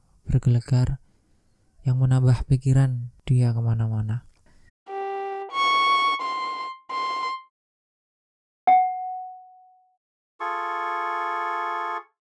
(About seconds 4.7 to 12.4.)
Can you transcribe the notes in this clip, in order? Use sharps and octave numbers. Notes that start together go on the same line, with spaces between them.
G4
C#6
C6
C6
F#5
F4 G#4 A4 C#6